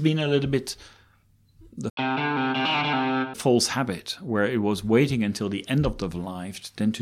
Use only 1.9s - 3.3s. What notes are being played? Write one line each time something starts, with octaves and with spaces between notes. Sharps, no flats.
C3
D3
C3
C3
D#3
D3
D3
C3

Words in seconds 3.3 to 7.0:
false habit where it was waiting until the end of the life then to